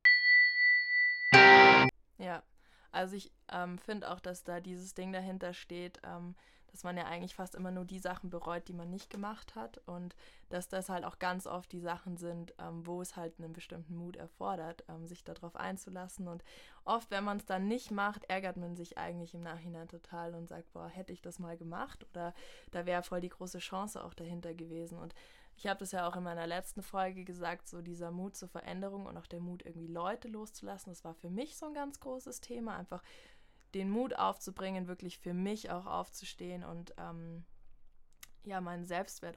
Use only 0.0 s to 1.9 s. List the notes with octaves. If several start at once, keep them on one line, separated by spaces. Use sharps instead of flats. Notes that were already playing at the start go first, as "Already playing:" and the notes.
B6
C3 G4 A#4 D7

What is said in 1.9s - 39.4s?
Ja, also ich ähm, finde auch, dass da dieses Ding dahinter steht, ähm, dass man ja eigentlich fast immer nur die Sachen bereut, die man nicht gemacht hat und dass das halt auch ganz oft die Sachen sind, ähm, wo es halt einen bestimmten Mut erfordert, ähm, sich darauf einzulassen. Und oft, wenn man es dann nicht macht, ärgert man sich eigentlich im Nachhinein total und sagt, boah, hätte ich das mal gemacht? Oder da wäre voll die große Chance auch dahinter gewesen. Und ich habe das ja auch in meiner letzten Folge gesagt, so dieser Mut zur Veränderung und auch der Mut, irgendwie Leute loszulassen, das war für mich so ein ganz großes Thema, einfach den Mut aufzubringen, wirklich für mich auch aufzustehen und ähm, ja, meinen Selbstwert